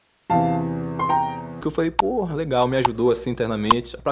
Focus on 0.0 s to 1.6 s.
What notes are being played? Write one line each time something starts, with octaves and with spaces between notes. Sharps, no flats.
E2 C3 E3 F5 A5
C6
G5 A#5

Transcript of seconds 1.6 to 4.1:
que eu falei, porra, legal, me ajudou assim internamente, pra